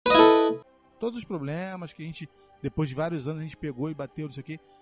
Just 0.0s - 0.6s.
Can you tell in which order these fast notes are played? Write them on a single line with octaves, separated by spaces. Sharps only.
B4 D#5 E4 A4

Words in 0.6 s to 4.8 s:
Todos os problemas que a gente, depois de vários anos, a gente pegou e bateu, não sei o que,